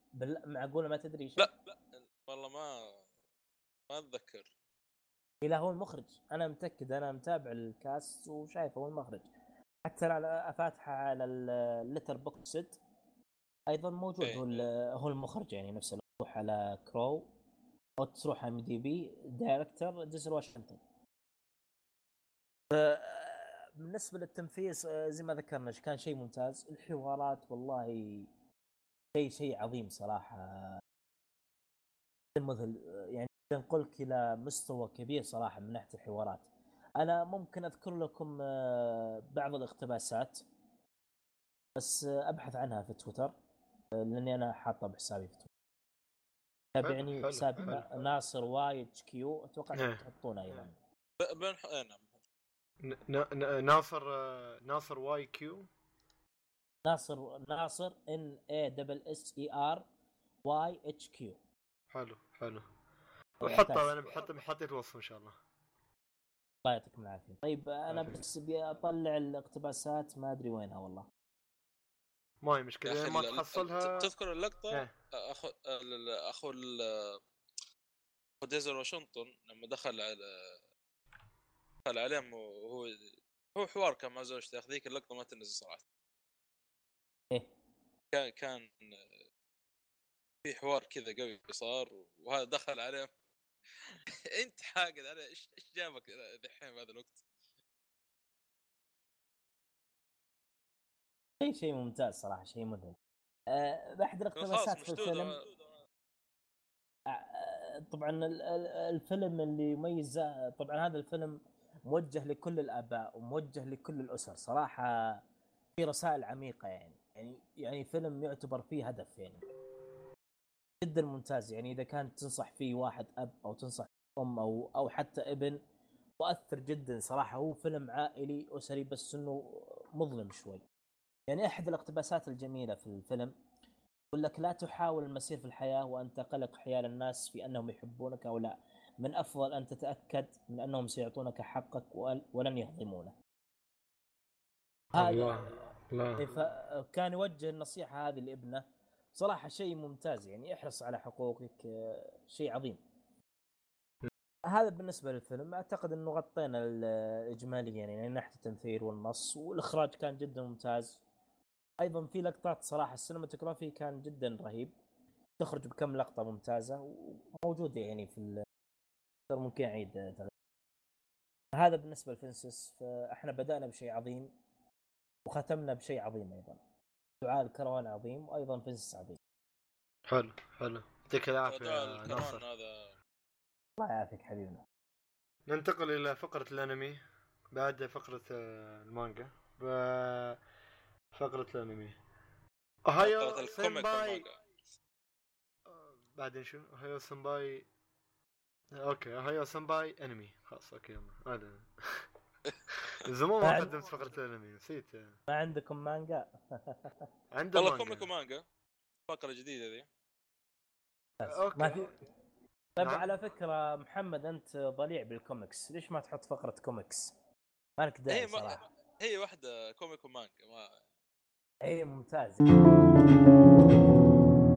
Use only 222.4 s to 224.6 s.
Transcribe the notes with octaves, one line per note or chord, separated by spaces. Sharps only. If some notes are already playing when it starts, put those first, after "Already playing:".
Already playing: D3
F2
F2 E4
F2
C#3 D4
C#3
C#3 C#4
F2
E2
E2
B2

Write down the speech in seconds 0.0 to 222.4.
بال... معقوله ما تدري شيء لا لا والله ما ما أتذكر. لا هو المخرج. أنا متأكد أنا متابع ال cast وشايفه هو المخرج. حتى على فاتحه على ال Letterboxd أيضا موجود إيه. هو هو المخرج يعني نفسه على crew أو تروح IMDb director دينزل واشنطن. بالنسبة للتنفيذ آه، زي ما ذكرنا كان شيء ممتاز. الحوارات والله شيء شيء عظيم صراحة. المذهل آه، يعني نقولك إلى مستوى كبير صراحة من ناحية الحوارات. أنا ممكن أذكر لكم آه، بعض الاقتباسات بس أبحث عنها في تويتر لأني أنا حاطه بحسابي في تويتر. تابعني حلو، حساب ناصر YHQ أتوقع إيه. تحطونه أيضا. ب- بنح... إيه نعم. ن- ن- ناصر آه، ناصر YQ. ناصر ناصر N A double S E R Y H Q. حلو حلو. وحطه أنا بحط حطيت الوصف إن شاء الله. الله يعطيكم العافية. طيب أنا. بس أبي أطلع الاقتباسات ما أدري وينها والله. ما هي مشكله ما تحصلها تذكر اللقطة؟ إيه. اخو أخو ال- أخو ديزل واشنطن لما دخل على دخل عليهم وهو هو حوار كان مع زوجته. ذيك اللقطة ما تنزل صراحة. إيه. كان كان في حوار كذا قوي صار وهذا دخل عليهم. أنت حاقد عليه. إيش إيش جابك دحين بهذا الوقت؟ شيء شيء ممتاز صراحة شيء مذهل. بأحد خلاص الاقتباسات في الفيلم. آه، طبعا ال- ال- الفيلم اللي يميز طبعا هذا الفيلم موجه لكل الآباء وموجه لكل الأسر. صراحة في رسائل عميقة يعني. يعني يعني فيلم يعتبر فيه هدف يعني. جدا ممتاز يعني. إذا كان تنصح فيه واحد أب أو تنصح أم أو أو حتى ابن مؤثر جدا صراحة. هو فيلم عائلي أسري بس إنه مظلم شوي. يعني أحد الاقتباسات الجميلة في الفيلم يقول لك لا تحاول المسير في الحياة وأنت قلق حيال الناس في أنهم يحبونك أو لا. من أفضل أن تتأكد من أنهم سيعطونك حقك ول- ولن يهضمونه الله الله. فكان يوجه النصيحة هذه لابنه. صراحة شيء ممتاز يعني احرص على حقوقك شيء عظيم. هذا بالنسبة للفيلم. أعتقد أنه غطينا ال- إجماليا يعني من ناحية التمثيل والنص والإخراج كان جدا ممتاز. أيضا في لقطات صراحة السينماتوجرافي كان جدا رهيب. تخرج بكم لقطة ممتازة وموجودة يعني في ال- ممكن أعيد تغيير. هذا بالنسبة لفنسس فإحنا بدأنا بشيء عظيم وختمنا بشيء عظيم أيضا. دعاء الكروان عظيم وأيضا فنسس عظيم. حلو حلو. يعطيك العافية يا ناصر. هذا الله يعافيك حبيبنا. ننتقل إلى فقرة الأنمي بعد فقرة آه، المانجا. ب- فقرة الأنمي. おはよう فقرة ال comic 先輩 والمانجا. آه، بعدين شو؟ おはよう 先輩 okay おはよう 先輩 أنمي. خلاص okay يلا. هذا. زمان ما قدمت فقرة الأنمي نسيت. ما عندكم مانجا؟ عنده والله مانجا. comic ومانجا. فقرة جديدة ذي. okay. ما في طيب نعم. على فكرة محمد أنت ضليع بالكوميكس. ليش ما تحط فقرة كوميكس؟ مالك داعي ما صراحة. هي واحدة comic ومانجا ما اي ممتاز.